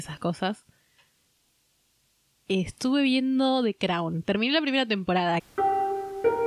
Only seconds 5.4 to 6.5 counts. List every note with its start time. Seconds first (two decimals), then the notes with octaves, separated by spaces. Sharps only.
5.58 G4
6.24 A#4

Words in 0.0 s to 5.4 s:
esas cosas. Estuve viendo The Crown. Terminé la primera temporada,